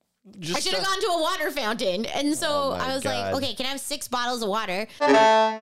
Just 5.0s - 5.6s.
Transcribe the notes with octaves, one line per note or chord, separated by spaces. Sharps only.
D4
C#3
A3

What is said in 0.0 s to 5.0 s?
Just I should have gone to a water fountain. And so Oh I was God. like, okay, can I have six bottles of water?